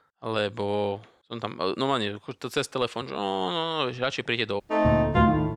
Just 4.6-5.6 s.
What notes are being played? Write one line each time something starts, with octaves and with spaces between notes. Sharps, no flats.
A3 C4 D#4
D2 A#2
A#1 D#2 B2 A3 F4
A2 D#3